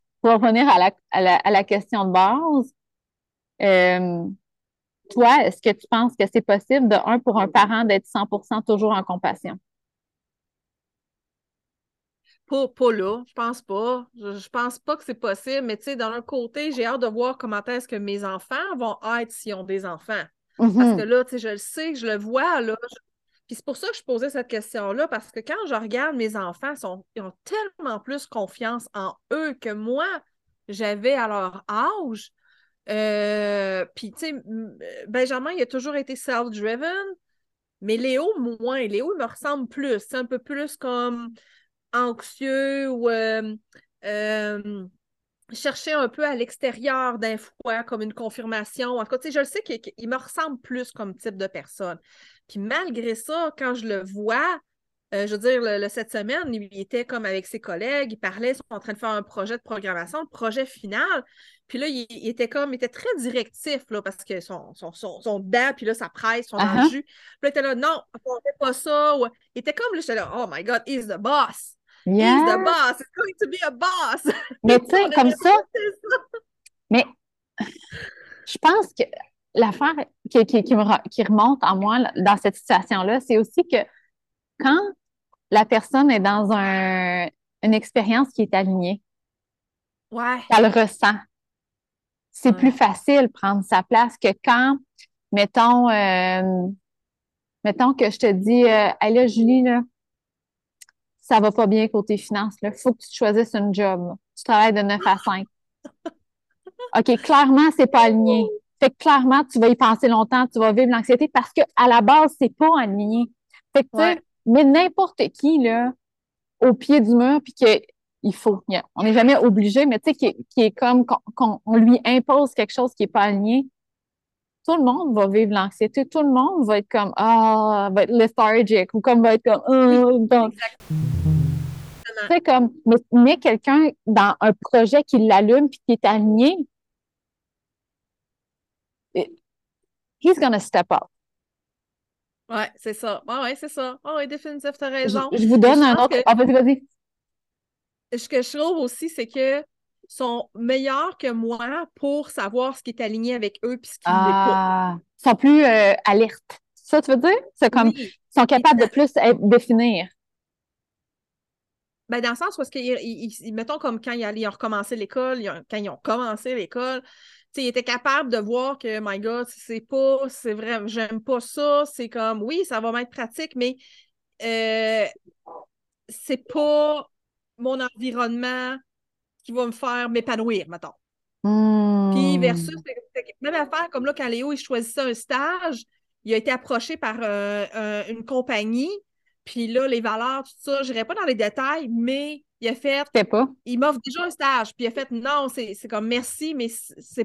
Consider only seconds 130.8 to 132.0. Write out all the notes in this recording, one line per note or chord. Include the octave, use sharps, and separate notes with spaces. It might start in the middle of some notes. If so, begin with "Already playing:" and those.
D#3
B2
F2
D#3
C3